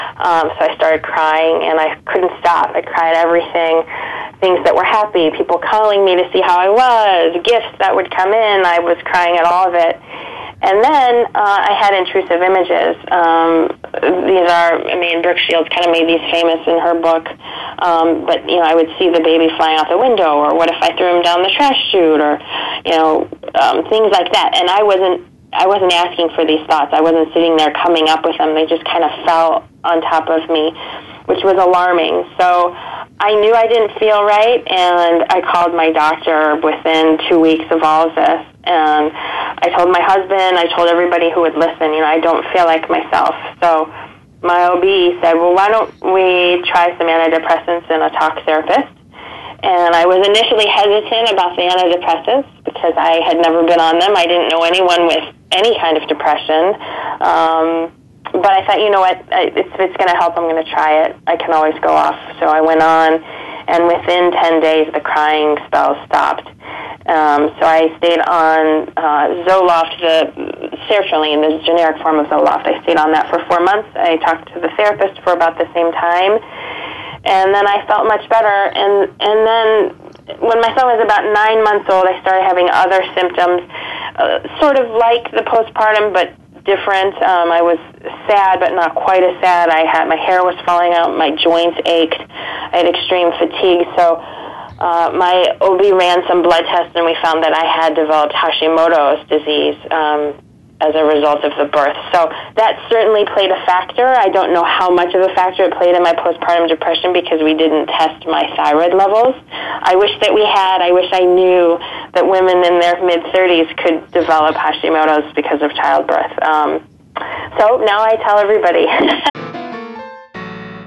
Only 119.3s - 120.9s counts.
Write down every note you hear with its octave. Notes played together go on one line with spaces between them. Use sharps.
A#2 D3 E3 A3 C4
B3 D4 E4 F4 F5 F#5
A3 A#3 C#6 A6
C5 A5
A1 F#3 A3 C#6 A#6